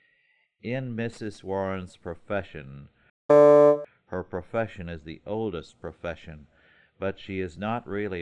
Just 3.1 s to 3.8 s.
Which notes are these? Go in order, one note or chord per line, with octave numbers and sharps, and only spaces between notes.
D3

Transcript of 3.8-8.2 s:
her profession is the oldest profession but she is not really